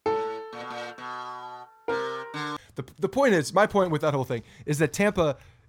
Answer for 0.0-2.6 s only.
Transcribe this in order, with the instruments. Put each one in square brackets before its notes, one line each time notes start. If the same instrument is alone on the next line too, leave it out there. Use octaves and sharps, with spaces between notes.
[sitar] A2 [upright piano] A4
[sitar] A#2
B2
A#2
B2
[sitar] C3 [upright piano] A#4
[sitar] D3